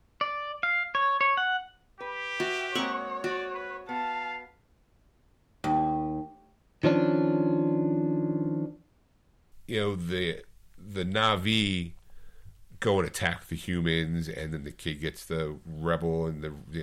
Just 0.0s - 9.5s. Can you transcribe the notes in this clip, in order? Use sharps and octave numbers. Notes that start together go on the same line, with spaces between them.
D5
F5
C#5
C#5
F#5
G4 B4
F#4 E5
G#3 A#3 C4 C#5 F#5 C#6
F#4 D5
B4
B3 F5 A5
D#2
D#3 F3 C#4 D4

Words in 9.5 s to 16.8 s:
you know the the navi go and attack the humans, and then the kid gets the rebel, and the you